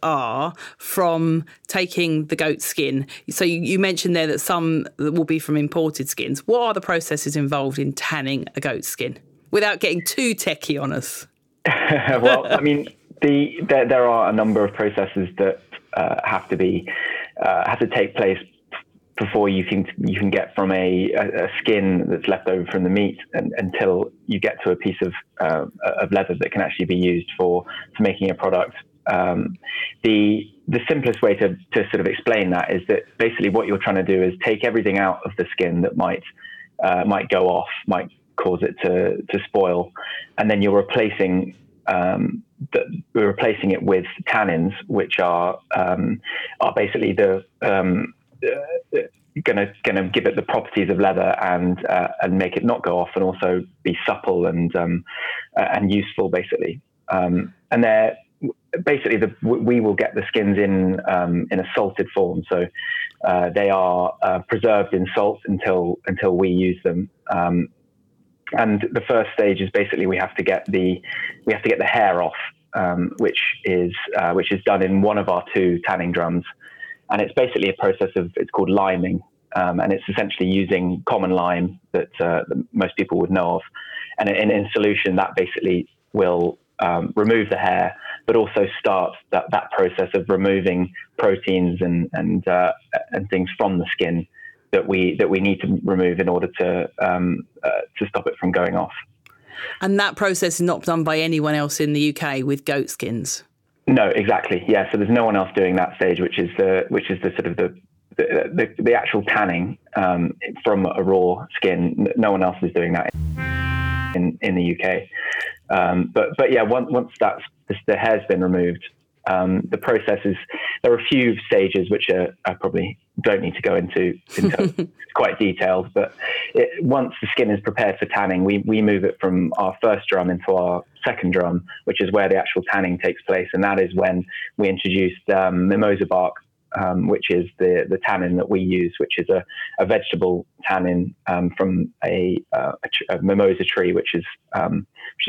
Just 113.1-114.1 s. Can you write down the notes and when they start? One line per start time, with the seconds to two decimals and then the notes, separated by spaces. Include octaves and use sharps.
113.14 D#2
113.37 E2 C3 E3 C4